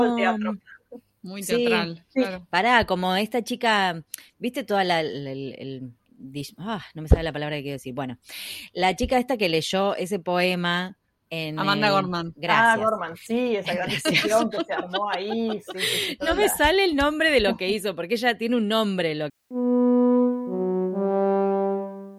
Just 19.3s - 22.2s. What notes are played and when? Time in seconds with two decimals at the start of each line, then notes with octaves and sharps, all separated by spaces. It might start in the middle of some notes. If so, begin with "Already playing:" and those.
19.52 B3
20.48 F#3
20.94 G3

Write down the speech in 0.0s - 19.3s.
eso al teatro. Muy teatral, sí, claro. Pará, como esta chica, ¿viste toda la, el, ah, no me sale la palabra que quiero decir. Bueno, la chica esta que leyó ese poema en Amanda Gorman. Gracias. Ah, Gorman, sí, esa gran discusión que se armó ahí. no me sale el nombre de lo que hizo, porque ella tiene un nombre lo